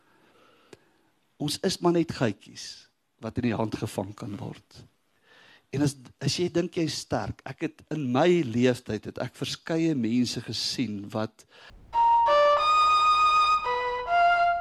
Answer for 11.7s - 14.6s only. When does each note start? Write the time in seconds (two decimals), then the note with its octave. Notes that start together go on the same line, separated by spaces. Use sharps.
11.94 A#5
12.27 D5
12.59 D#6
13.66 B4
14.08 F5